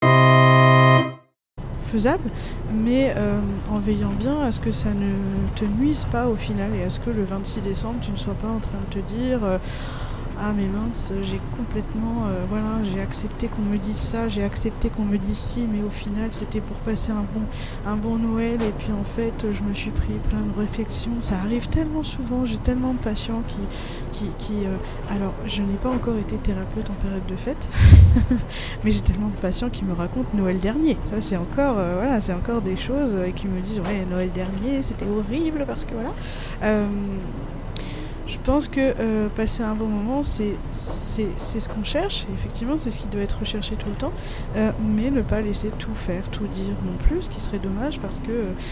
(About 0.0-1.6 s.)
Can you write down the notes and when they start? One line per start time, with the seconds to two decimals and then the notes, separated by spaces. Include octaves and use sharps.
0.02 C3 E4 D#5 C6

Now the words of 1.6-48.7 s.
faisable, mais euh, en veillant bien à ce que ça ne te nuise pas au final et à ce que le 26 décembre, tu ne sois pas en train de te dire euh, ah mais mince, j'ai complètement, euh, voilà, j'ai accepté qu'on me dise ça, j'ai accepté qu'on me dise si, mais au final c'était pour passer un bon, un bon Noël et puis en fait je me suis pris plein de réflexions. Ça arrive tellement souvent, j'ai tellement de patients qui, qui, qui euh, alors je n'ai pas encore été thérapeute en période de fête, mais j'ai tellement de patients qui me racontent Noël dernier. Ça c'est encore, euh, voilà, c'est encore des choses et qui me disent ouais Noël dernier c'était horrible parce que voilà. Je pense que euh, passer un bon moment, c'est ce qu'on cherche. Effectivement, c'est ce qui doit être recherché tout le temps. Euh, mais ne pas laisser tout faire, tout dire non plus, ce qui serait dommage parce que euh,